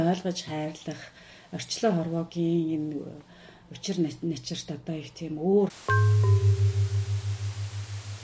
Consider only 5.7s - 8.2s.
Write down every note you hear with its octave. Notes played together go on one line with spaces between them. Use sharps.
G#2 G6
G2